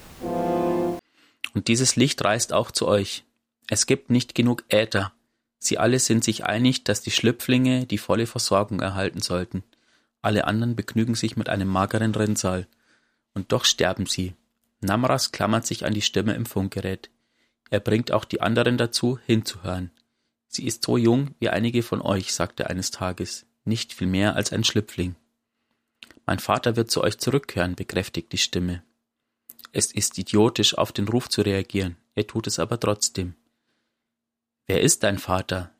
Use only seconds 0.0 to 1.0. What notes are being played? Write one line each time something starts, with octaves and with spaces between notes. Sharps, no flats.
G#2 E3 F3 B3 F4